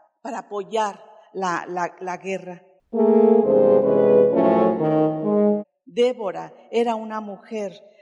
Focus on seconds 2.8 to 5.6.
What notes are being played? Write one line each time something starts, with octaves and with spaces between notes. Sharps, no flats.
A3 A#3 G#4
E2 G2 C3 G#3 G#4 C5
E2 C3 G#3 C#4 B4
F#2 A2 F3 A3 C#4
D#3
G#3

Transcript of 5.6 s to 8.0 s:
Débora era una mujer,